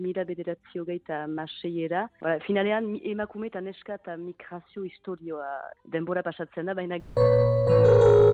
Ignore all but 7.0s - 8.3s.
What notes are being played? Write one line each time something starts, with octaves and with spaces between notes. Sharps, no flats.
A#2 B4 C#5
A2 E3 B4 C#5
G#4 A#4
G#4 A#4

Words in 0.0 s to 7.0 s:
mila bederatzio gehi eta maseiera. Ba, finalean emakume eta neska eta migrazio historioa denbora pasatzen da, baina